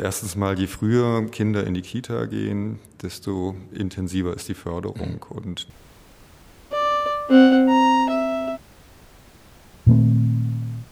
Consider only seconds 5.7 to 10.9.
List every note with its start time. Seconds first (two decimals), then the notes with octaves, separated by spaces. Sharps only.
6.72 D5
7.30 C4 F#5
7.68 A#5
8.09 E5
9.87 A#2 D#3 A3 C4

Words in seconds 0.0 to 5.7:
erstens mal, je früher Kinder in die Kita gehen, desto intensiver ist die Förderung. Und